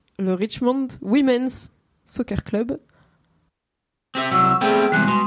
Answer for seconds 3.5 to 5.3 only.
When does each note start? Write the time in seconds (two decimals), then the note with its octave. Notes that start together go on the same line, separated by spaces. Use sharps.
4.15 C4 G4 E5
4.31 C2 F#3 F#5 C#6 E6
4.61 G3 A3 B3 C4 G#4 G5
4.92 E2 C3 G3 G#3 F#6
5.08 B2 C6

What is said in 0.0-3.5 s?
le Richmond Women's Soccer Club.